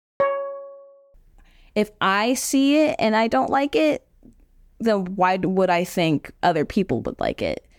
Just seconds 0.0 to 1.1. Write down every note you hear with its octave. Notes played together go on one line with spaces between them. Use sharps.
C#5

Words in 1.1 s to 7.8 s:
if I see it and I don't like it, then why would I think other people would like it?